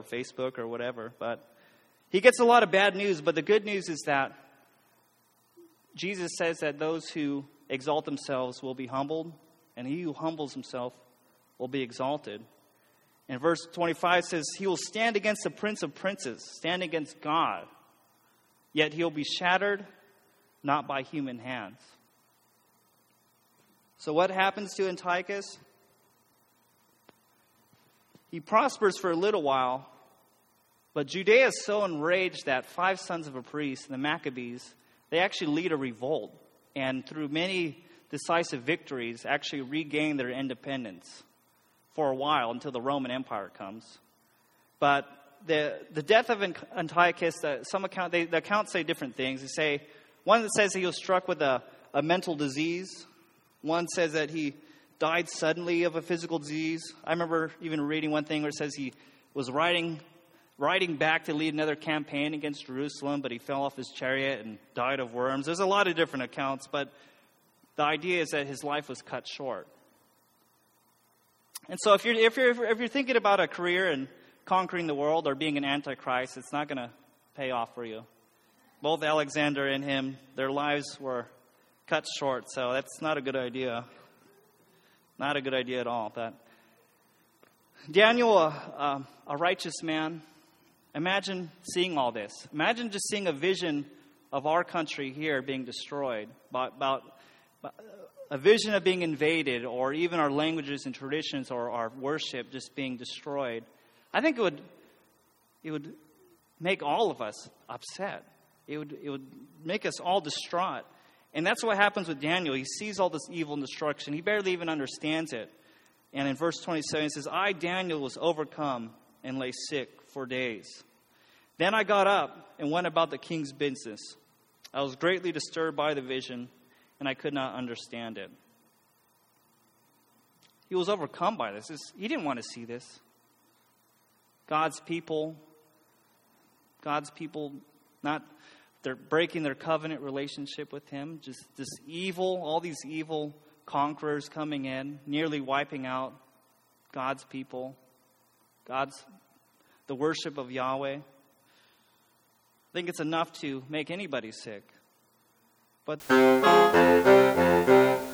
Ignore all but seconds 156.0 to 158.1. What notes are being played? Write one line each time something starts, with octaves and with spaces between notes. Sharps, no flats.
C3
F3 G#3 C#4 G#4
F2
C3 G3
F2
C3 G3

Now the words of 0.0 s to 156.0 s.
Facebook or whatever. But he gets a lot of bad news, but the good news is that Jesus says that those who exalt themselves will be humbled, and he who humbles himself will be exalted. And verse 25 says, He will stand against the prince of princes, stand against God. Yet he'll be shattered, not by human hands. So, what happens to Antiochus? He prospers for a little while, but Judea is so enraged that five sons of a priest, the Maccabees, they actually lead a revolt, and through many decisive victories, actually regain their independence for a while until the Roman Empire comes. But the, the death of Antiochus, some account, they, the accounts say different things. They say, one that says that he was struck with a, a mental disease. One says that he died suddenly of a physical disease. I remember even reading one thing where it says he was riding, riding back to lead another campaign against Jerusalem, but he fell off his chariot and died of worms. There's a lot of different accounts, but the idea is that his life was cut short. And so if you're, if you're, if you're thinking about a career in conquering the world or being an antichrist, it's not going to pay off for you. Both Alexander and him, their lives were cut short, so that's not a good idea. Not a good idea at all. That Daniel, a, a righteous man, imagine seeing all this. Imagine just seeing a vision of our country here being destroyed, about, about, a vision of being invaded, or even our languages and traditions or our worship just being destroyed. I think it would, it would make all of us upset. It would, it would make us all distraught. And that's what happens with Daniel. He sees all this evil and destruction. He barely even understands it. And in verse 27, it says, I, Daniel, was overcome and lay sick for days. Then I got up and went about the king's business. I was greatly disturbed by the vision, and I could not understand it. He was overcome by this. He didn't want to see this. God's people, God's people not they're breaking their covenant relationship with him. Just this evil, all these evil conquerors coming in, nearly wiping out God's people, God's the worship of Yahweh. I think it's enough to make anybody sick. But